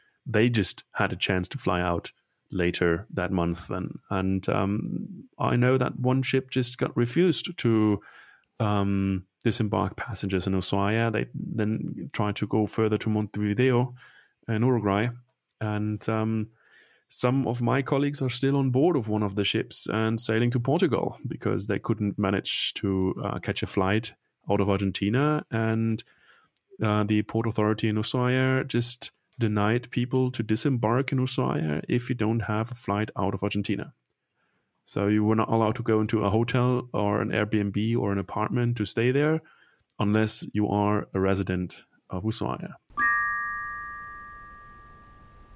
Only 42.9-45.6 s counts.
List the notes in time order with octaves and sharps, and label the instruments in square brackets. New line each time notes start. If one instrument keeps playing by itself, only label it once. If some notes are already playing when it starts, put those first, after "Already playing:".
[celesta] D6 G#6 A#6